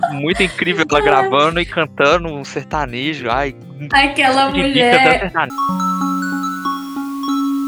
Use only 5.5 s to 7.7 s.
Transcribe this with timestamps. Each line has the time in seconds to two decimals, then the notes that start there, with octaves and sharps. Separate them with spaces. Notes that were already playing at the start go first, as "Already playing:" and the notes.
Already playing: C#4 E6
5.58 C#6
5.69 F#3
5.80 E6
6.01 C#4 E6
6.22 F#6
6.32 C#4
6.43 E6
6.65 C#4 C#6
6.96 C#4
7.23 C#6
7.28 C#4 E6